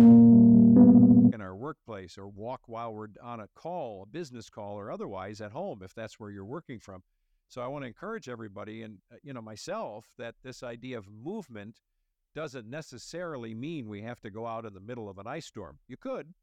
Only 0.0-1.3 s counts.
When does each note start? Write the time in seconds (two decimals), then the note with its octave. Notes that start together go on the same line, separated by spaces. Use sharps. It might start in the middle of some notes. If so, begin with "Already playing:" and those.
Already playing: A#2 A#3
0.10 A#2
0.32 G3
0.54 G3
0.76 G3 B3
0.99 A#2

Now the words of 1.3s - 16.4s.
in our workplace or walk while we're on a call, a business call, or otherwise at home, if that's where you're working from. So I want to encourage everybody, and, uh, you know, myself, that this idea of movement doesn't necessarily mean we have to go out in the middle of an ice storm. You could